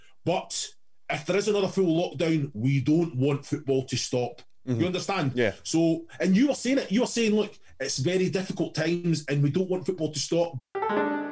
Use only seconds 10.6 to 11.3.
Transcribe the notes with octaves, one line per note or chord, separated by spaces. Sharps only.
G4
A4
G#3
D4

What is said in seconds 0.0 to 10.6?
but if there is another full lockdown, we don't want football to stop. Mm-hmm. You understand? Yeah. So, and you were saying it. You were saying, look, it's very difficult times, and we don't want football to stop.